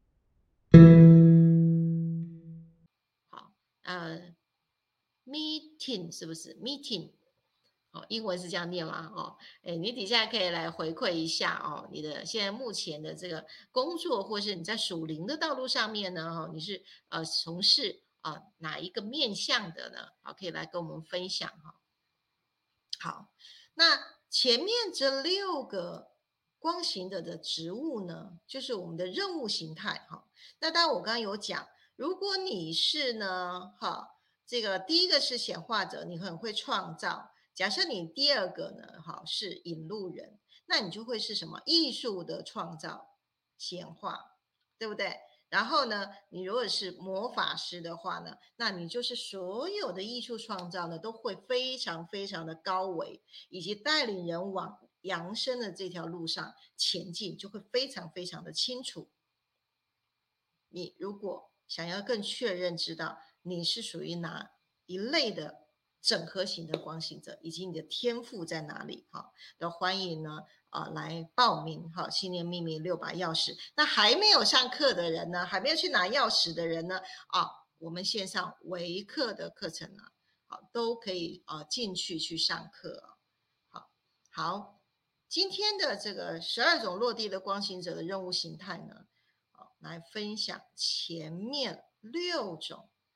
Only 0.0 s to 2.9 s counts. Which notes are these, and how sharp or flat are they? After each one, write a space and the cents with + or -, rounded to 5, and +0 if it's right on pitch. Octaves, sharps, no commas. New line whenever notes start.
E3 +5